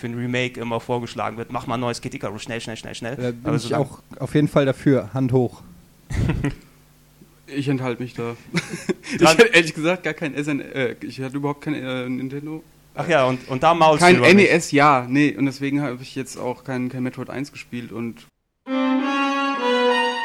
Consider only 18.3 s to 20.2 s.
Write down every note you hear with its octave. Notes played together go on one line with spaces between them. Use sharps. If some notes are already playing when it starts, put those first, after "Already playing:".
C4 D4
C#4 C#5
B3 B4
A#5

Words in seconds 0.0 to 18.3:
für ein Remake immer vorgeschlagen wird. Mach mal ein neues Kid Icarus, schnell, schnell, schnell, schnell. Da bin Aber ich auch auf jeden Fall dafür, Hand hoch. Ich enthalte mich da. ich hatte ehrlich gesagt gar kein SN, äh, ich hatte überhaupt kein äh, Nintendo. Ach ja, und, und da maulst Kein du über mich. NES, ja, nee, und deswegen habe ich jetzt auch kein, kein Metroid 1 gespielt und